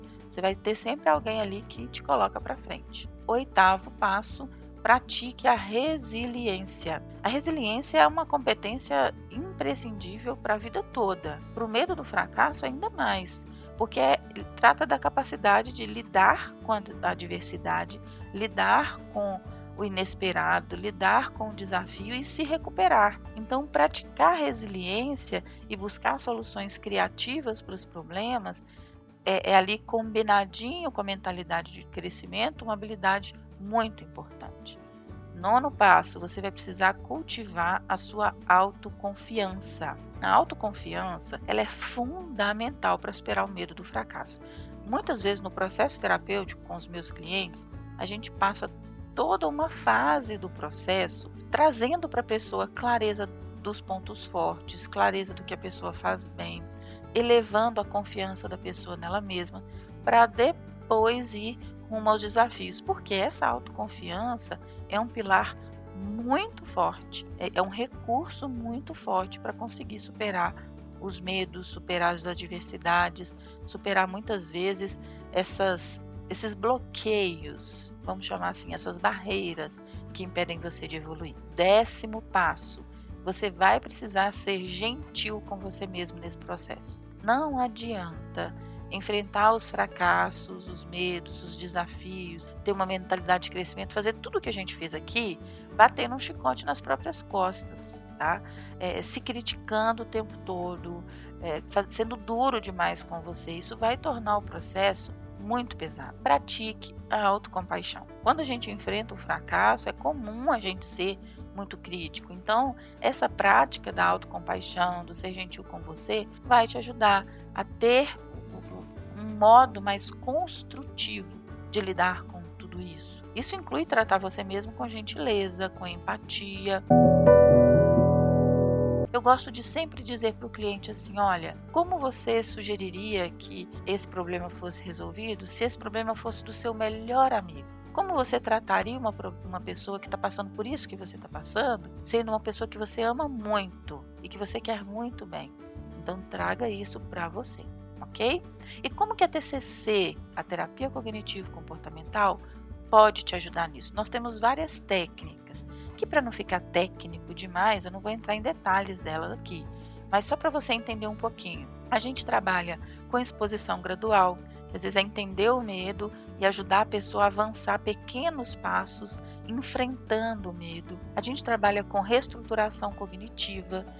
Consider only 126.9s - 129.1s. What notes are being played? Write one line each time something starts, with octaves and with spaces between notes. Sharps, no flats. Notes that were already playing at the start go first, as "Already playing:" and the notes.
Already playing: E2 B2 D5 F#5
E1 C#5
E1 B4 D5
B2
E2
E1